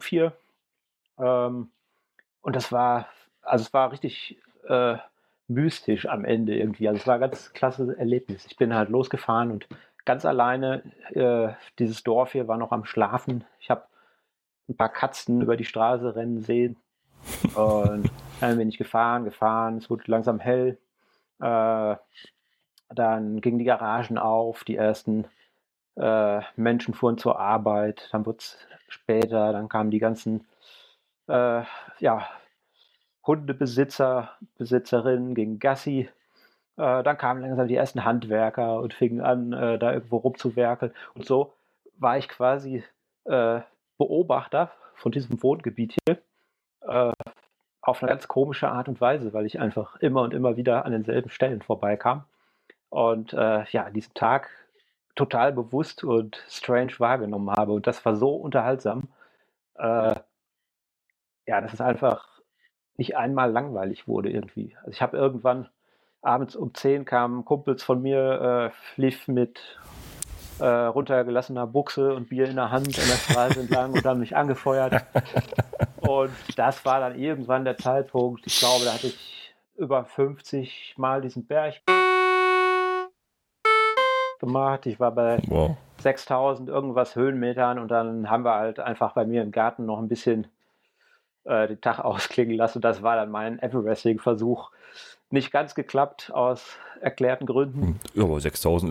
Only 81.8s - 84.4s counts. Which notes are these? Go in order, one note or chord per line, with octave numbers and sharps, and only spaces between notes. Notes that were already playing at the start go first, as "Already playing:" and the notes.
F#4
A4
C5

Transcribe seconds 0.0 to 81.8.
vier. Ähm, und das war, also es war richtig äh, mystisch am Ende irgendwie. Also es war ein ganz klasse Erlebnis. Ich bin halt losgefahren und ganz alleine, äh, dieses Dorf hier war noch am Schlafen. Ich habe ein paar Katzen über die Straße rennen sehen. Und dann bin ich gefahren, gefahren, es wurde langsam hell. Äh, dann gingen die Garagen auf, die ersten äh, Menschen fuhren zur Arbeit, dann wurde es später, dann kamen die ganzen äh, ja, Hundebesitzer, Besitzerinnen gegen Gassi. Äh, dann kamen langsam die ersten Handwerker und fingen an, äh, da irgendwo rumzuwerkeln. Und so war ich quasi äh, Beobachter von diesem Wohngebiet hier äh, auf eine ganz komische Art und Weise, weil ich einfach immer und immer wieder an denselben Stellen vorbeikam und äh, ja, an diesem Tag total bewusst und strange wahrgenommen habe. Und das war so unterhaltsam, äh, ja, dass es einfach nicht einmal langweilig wurde irgendwie. Also ich habe irgendwann abends um 10 kamen Kumpels von mir, äh, lief mit äh, runtergelassener Buchse und Bier in der Hand an der Straße entlang und haben mich angefeuert. Und das war dann irgendwann der Zeitpunkt, ich glaube, da hatte ich über 50 Mal diesen Berg